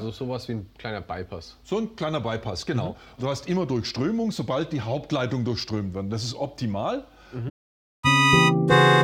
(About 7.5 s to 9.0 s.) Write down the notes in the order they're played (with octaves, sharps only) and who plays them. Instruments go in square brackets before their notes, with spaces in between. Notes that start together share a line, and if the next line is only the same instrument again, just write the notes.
[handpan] C#3 C4 C#4 [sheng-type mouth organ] B5 D#6
[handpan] E3 A#3 G4
[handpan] C#3 B4 [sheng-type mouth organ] F#4 G#4 C5